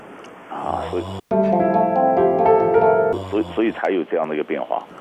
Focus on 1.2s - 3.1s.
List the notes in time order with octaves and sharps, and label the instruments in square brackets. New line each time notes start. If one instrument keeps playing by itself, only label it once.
[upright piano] G3 [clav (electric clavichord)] A3
[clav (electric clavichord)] F3
[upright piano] E4
[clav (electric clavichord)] A3
C4
[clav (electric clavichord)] F3 [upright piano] G4
[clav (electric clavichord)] A3
[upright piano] A4
[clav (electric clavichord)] F3
[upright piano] A#4
[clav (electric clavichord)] A3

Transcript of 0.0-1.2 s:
啊，所以